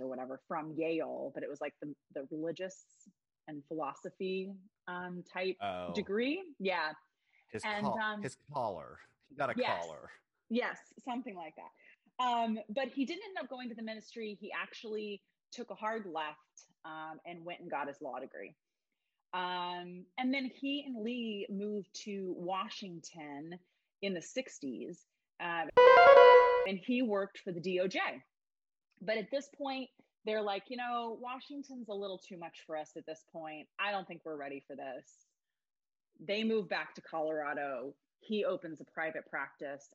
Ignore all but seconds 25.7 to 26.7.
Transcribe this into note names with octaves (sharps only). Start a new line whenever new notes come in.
B4
C5
F5
C#5
B4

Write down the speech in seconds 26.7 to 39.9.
and he worked for the DOJ. But at this point, they're like, you know, Washington's a little too much for us at this point. I don't think we're ready for this. They move back to Colorado. He opens a private practice